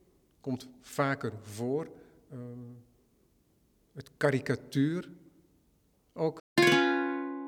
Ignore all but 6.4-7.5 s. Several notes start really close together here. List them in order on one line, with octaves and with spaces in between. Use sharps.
F4 C#5 B4 C#4